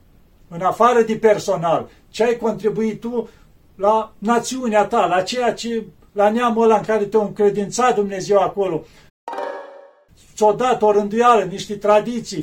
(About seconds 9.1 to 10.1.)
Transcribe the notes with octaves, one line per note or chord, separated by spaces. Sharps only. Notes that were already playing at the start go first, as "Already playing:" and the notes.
A#5
G4
D5
C#5